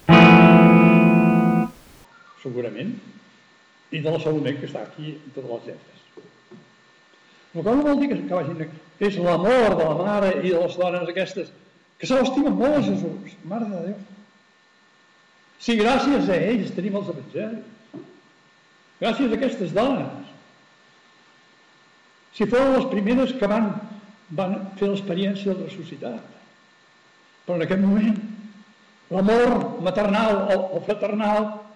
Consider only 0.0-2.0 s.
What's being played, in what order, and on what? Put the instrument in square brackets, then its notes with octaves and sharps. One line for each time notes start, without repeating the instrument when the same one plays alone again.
[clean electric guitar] E3 F3 A3 B3